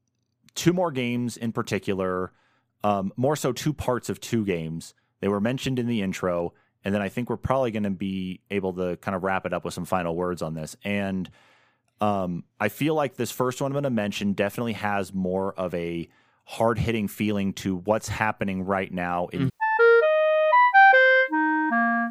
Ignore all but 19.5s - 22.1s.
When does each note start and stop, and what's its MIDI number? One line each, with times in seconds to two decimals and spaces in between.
19.61 19.74 81
19.79 20.01 70
20.02 20.48 75
20.52 20.67 83
20.74 20.91 79
20.93 21.23 72
21.31 21.71 63
21.71 22.07 58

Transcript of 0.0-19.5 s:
two more games in particular, um, more so two parts of two games. They were mentioned in the intro, and then I think we're probably going to be able to kind of wrap it up with some final words on this. And um, I feel like this first one I'm going to mention definitely has more of a hard hitting feeling to what's happening right now in Mhm.